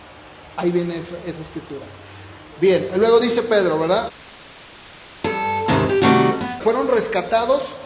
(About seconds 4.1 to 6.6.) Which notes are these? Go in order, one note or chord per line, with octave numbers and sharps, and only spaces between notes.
G2 A4
D#2 G#2 C3 D#3 E3
G4
C3 D#3 G3 A3 F#4
B3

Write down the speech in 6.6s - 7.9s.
Fueron rescatados,